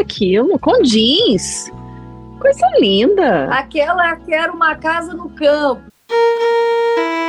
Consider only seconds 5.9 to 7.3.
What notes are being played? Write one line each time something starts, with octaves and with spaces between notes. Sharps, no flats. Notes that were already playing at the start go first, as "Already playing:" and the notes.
A#4
A#4
E4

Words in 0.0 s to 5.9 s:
aquilo, com jeans. Coisa linda. Aquela que era uma casa no campo.